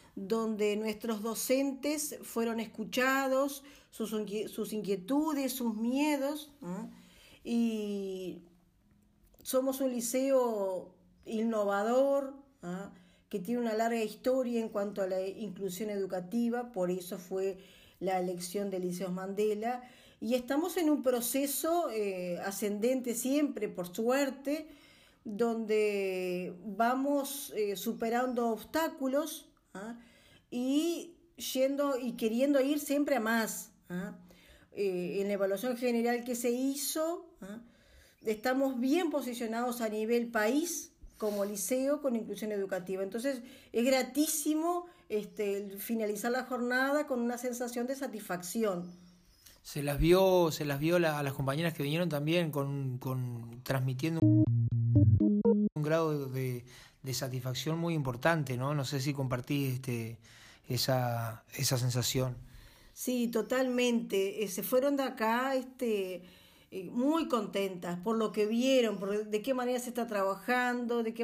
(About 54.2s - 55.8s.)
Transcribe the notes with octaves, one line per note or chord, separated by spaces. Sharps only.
A#2 D#4
A#2
A#2
G2 D4
G#3 D#4
G#3 A#4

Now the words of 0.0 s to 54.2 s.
donde nuestros docentes fueron escuchados, sus, inquietudes, sus miedos, ¿ah? y somos un liceo innovador, ¿ah? que tiene una larga historia en cuanto a la inclusión educativa, por eso fue la elección de Liceos Mandela, y estamos en un proceso eh, ascendente siempre, por suerte, donde vamos eh, superando obstáculos ¿ah? y yendo y queriendo ir siempre a más. ¿ah? Eh, en la evaluación general que se hizo, estamos bien posicionados a nivel país como liceo con inclusión educativa. Entonces es gratísimo este, finalizar la jornada con una sensación de satisfacción se las vio, se las vio a las compañeras que vinieron también con, con transmitiendo